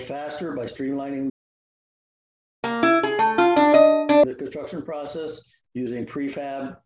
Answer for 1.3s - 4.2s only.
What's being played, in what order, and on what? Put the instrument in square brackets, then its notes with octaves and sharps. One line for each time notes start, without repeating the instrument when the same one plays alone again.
[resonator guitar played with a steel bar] A#3
E4
G#4
A3
F4
D4
D#5
D4